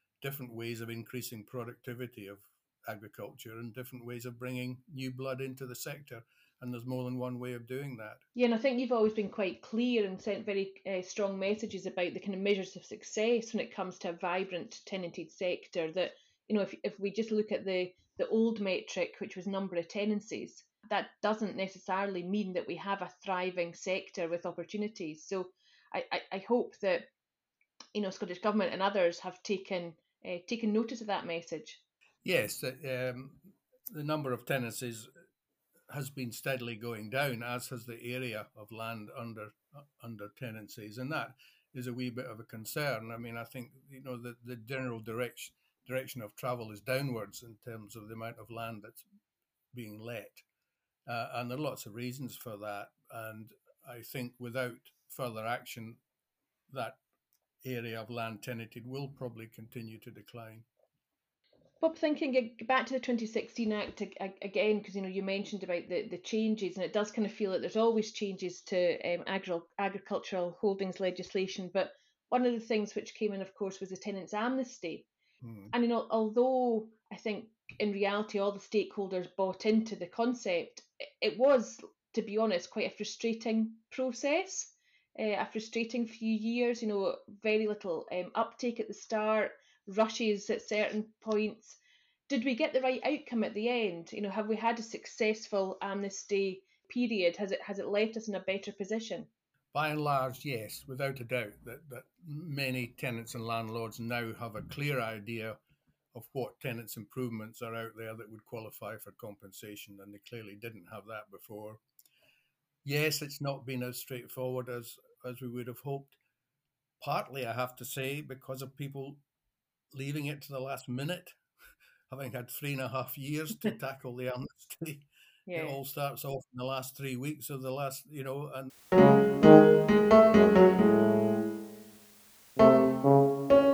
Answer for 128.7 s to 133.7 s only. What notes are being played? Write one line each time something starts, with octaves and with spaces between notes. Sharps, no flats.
F#3
C#3 G#3
D#3 G#3
G#3
A3
F#2 G#3
F#3
A2 G#3
C3 A3
C#3
C#4